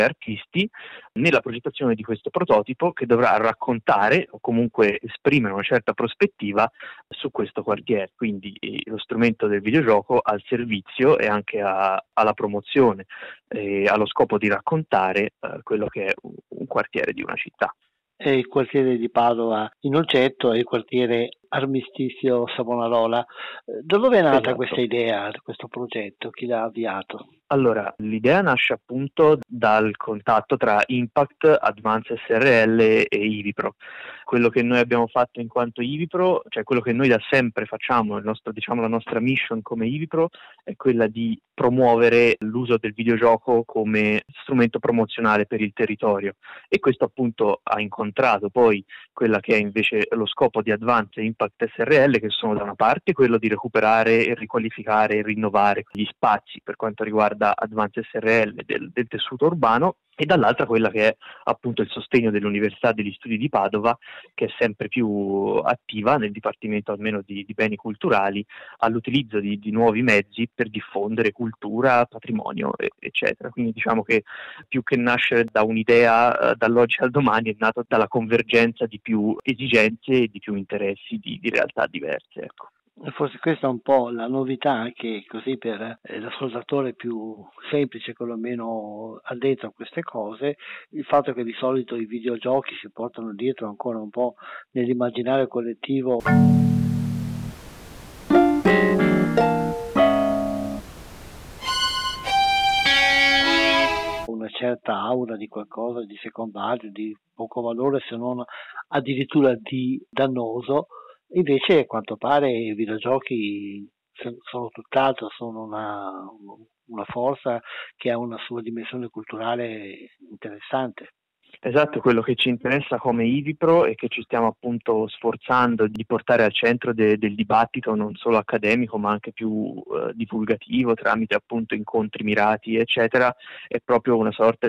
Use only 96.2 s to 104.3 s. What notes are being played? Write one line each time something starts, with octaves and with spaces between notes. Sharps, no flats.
A2 D3 F#3 A#3
D4 F4 F5
G2 F#3 G#3 D#4 G4 G#4 C5
E3 A#3 D4
A#4 F5 A5
G#2 C#4 D#5 E5 F#5
C6 F#6
G5
C#4
E4 G#4